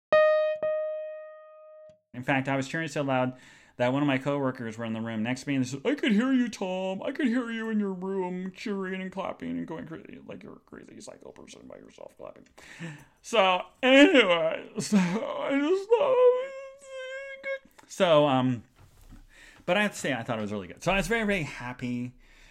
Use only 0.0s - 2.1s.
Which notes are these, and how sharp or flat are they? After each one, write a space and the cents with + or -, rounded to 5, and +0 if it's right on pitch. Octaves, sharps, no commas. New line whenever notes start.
D#5 -15
D#5 -10